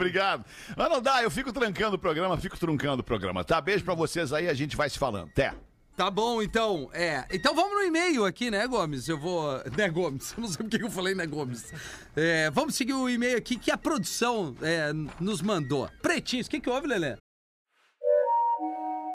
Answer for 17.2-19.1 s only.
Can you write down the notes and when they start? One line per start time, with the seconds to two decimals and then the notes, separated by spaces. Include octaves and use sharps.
18.02 B4 C#5 D5
18.24 A#5
18.58 D#4 F#5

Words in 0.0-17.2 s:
Obrigado. Mas não dá, eu fico trancando o programa, fico truncando o programa, tá? Beijo pra vocês aí, a gente vai se falando. Até. Tá bom, então. É. Então vamos no e-mail aqui, né, Gomes? Eu vou. Né, Gomes? Eu não sei porque que eu falei, né, Gomes? É, vamos seguir o e-mail aqui que a produção é, nos mandou. Pretinhos, o que, que houve, Lelê?